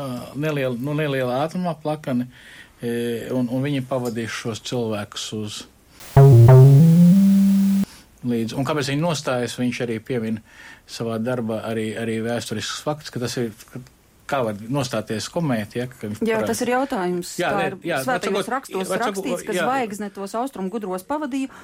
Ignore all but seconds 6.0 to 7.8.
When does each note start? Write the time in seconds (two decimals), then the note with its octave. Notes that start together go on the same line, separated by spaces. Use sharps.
6.17 C#3
6.32 A#2
6.48 C3
6.64 C#3
6.80 E3
6.96 F3
7.12 G3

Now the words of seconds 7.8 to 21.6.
līdzi. Un kāpēc viņi nostājas, viņš arī piemina savā darbā arī, arī vēsturisks fakts, ka tas ir. Kā var nostāties komēti? Ja, jā, parād... tas ir jautājums. Jā, tā ir jā, svētajos rakstos var, rakstīts, ka jā, zvaigzne tos austrumu gudros pavadīja